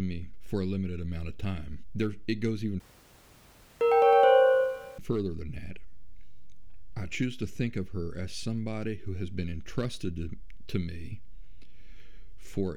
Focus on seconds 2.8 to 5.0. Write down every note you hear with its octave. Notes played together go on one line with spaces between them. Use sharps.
A#4
G5
C#5
C#5
C5